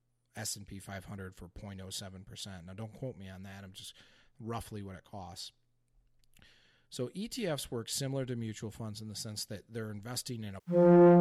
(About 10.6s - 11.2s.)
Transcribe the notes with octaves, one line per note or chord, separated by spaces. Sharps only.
F3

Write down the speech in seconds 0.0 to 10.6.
S&P 500 for 0.07%. Now don't quote me on that. I'm just roughly what it costs. So ETFs work similar to mutual funds in the sense that they're investing in a